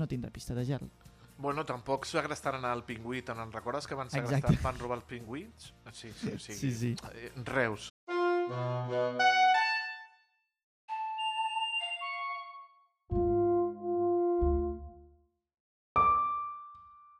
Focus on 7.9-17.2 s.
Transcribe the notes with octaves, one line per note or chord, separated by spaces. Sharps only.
F4
B2
B2
F#5
A5
A5
F7
F5
C#6
G#2 G#3 F4
F4
D2
D6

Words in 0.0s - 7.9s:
no tindrà pista de gel. Bueno, tampoc segrestaran el pingüí, te'n en recordes que van Exacte. segrestar, van robar els pingüins? Sí, sí, sí. Sí, sí. Eh, Reus,